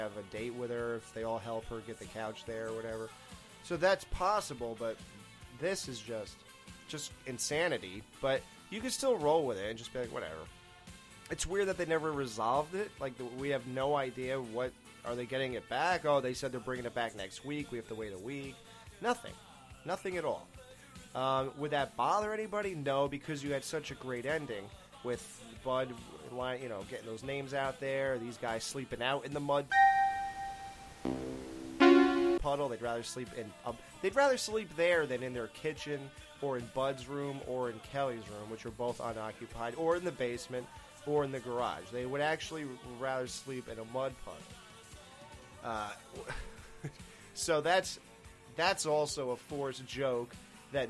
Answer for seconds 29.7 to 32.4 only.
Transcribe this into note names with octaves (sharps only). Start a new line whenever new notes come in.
G5 A#6
C2
C#4 F4 F#4